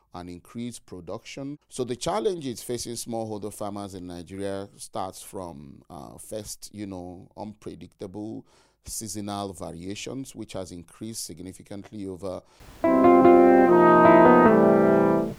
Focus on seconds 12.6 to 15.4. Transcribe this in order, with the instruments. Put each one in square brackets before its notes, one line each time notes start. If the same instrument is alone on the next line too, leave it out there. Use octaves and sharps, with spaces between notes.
[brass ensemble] B2 G3 C4 [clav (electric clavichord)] E4
[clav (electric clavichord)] F4
F4
[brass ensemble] C3 F3 A#3 D#4
[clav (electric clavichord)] E4
B3
[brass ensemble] C3 E3 G3 [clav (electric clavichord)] A3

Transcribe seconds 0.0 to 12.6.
and increase production. So the challenges facing smallholder farmers in Nigeria starts from uh, first, you know, unpredictable seasonal variations, which has increased significantly over